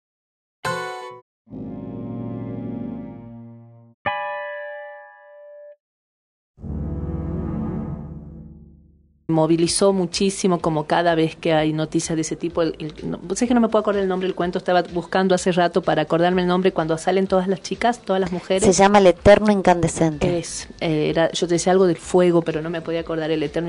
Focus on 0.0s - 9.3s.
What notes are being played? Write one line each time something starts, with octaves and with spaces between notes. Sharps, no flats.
F#4 A4 B4 C5 F#5 F#6
G#1 F#2 A#2
D5 G#5 B5
F#1 D2 E3